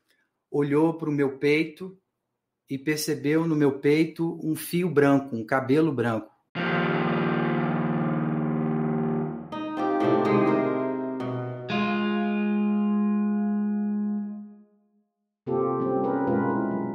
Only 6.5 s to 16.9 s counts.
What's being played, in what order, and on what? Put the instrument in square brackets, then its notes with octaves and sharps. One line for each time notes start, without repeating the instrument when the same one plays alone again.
[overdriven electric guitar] D#2 F3
[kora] D#4
C4 F4 G4
A2 C3 C4 D4
C3 D#3 G#3 G#4
E4 A#4 C5
B2
[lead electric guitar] G#3 F4
[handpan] C3 A#3 C4 F4 G4 A4
G3 C4 C#4
C#4 G#4 A#4 B4
B2 G#3 F4 A#4 B4
E4
F#3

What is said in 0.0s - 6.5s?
olhou para o meu peito e percebeu no meu peito um fio branco, um cabelo branco.